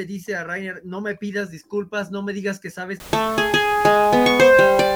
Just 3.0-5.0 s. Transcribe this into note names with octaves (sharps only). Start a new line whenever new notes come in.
A3
G#4
G#4
G#3
B3
C#6
C5
G3
D5